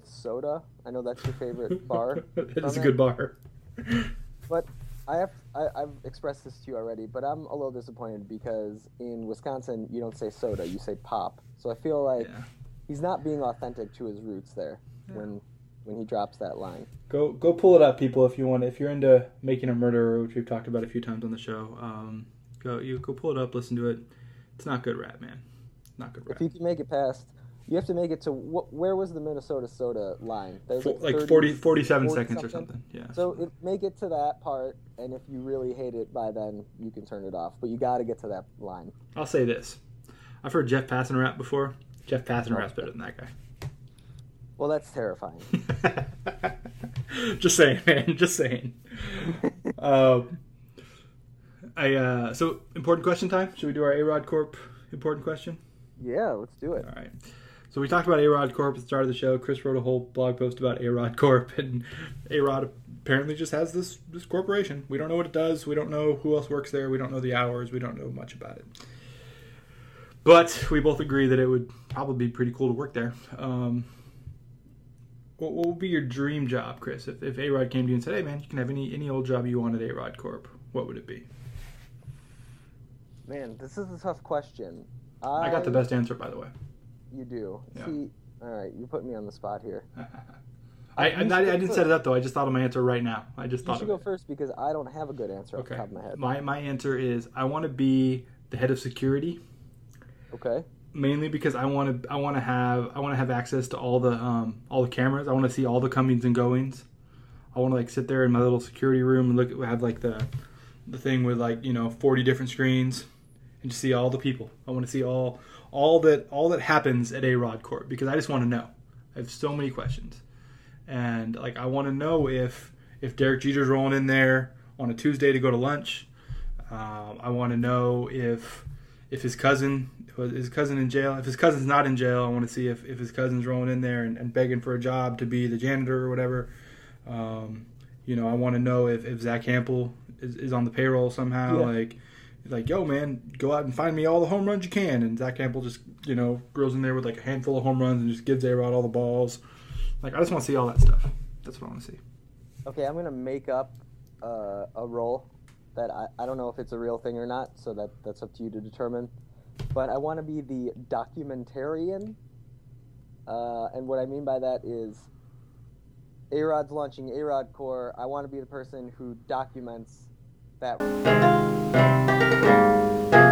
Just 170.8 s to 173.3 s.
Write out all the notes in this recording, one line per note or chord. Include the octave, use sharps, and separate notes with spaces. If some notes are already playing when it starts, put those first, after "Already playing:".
Already playing: G#3 C4 D4
C3 D#3 G#3 C4
F4
C3 G3 C4
G4
A#4
A#4
G#2 G3 A#3 A#4
C3 F3 A#3 G#4